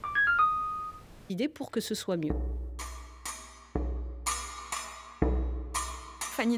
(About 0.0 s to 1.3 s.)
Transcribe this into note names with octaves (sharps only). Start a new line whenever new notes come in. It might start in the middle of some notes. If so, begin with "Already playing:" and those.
D6
G#6
F6
D#6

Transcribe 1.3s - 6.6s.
idées pour que ce soit mieux. Fanny